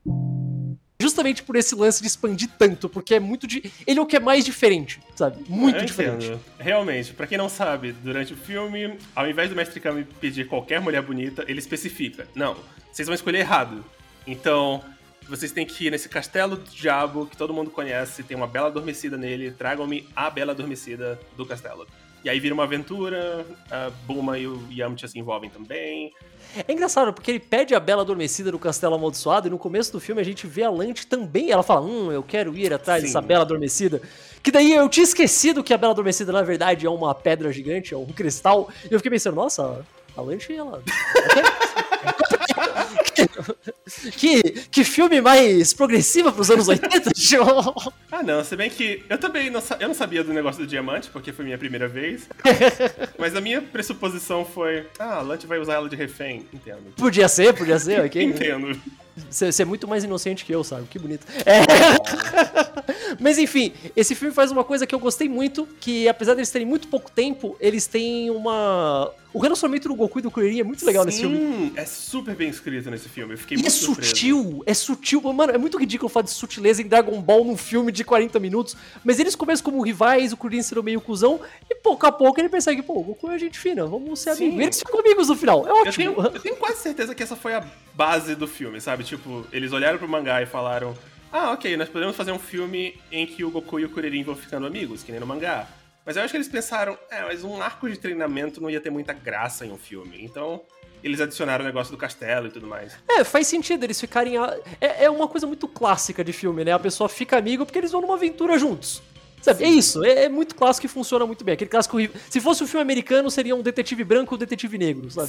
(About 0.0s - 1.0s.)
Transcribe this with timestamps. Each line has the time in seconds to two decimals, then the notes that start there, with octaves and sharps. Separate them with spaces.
0.05 C3 F3 D4